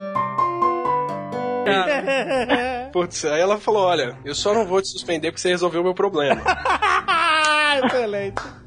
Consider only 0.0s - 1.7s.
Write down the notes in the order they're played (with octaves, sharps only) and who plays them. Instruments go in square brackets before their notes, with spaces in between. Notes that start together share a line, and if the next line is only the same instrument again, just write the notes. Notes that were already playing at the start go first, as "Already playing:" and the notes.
Already playing: [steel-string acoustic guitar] G3
[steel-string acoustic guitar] C3 [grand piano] C6
[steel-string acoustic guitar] F4 [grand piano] C6
[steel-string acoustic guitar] B3 [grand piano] C6
[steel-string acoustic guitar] D3 [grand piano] B5
[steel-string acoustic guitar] G2
B3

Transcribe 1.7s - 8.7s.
cara. Putz, aí ela falou: olha, eu só não vou te suspender porque você resolveu o meu problema. excelente.